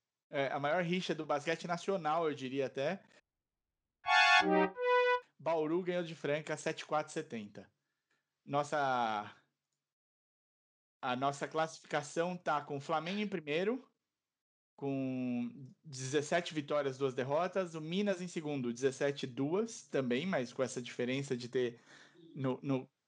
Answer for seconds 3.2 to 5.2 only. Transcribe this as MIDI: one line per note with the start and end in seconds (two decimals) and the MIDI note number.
4.06 4.40 77
4.06 4.40 78
4.06 4.40 80
4.06 4.40 81
4.06 4.40 85
4.41 4.64 54
4.41 4.64 63
4.41 4.64 67
4.77 5.15 71